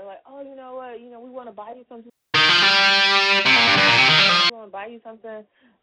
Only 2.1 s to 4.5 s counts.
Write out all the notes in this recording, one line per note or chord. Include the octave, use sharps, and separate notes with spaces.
D#3
F3
G3
C3
A#2
G2
G2
A#2
C3
D#3
G3
F3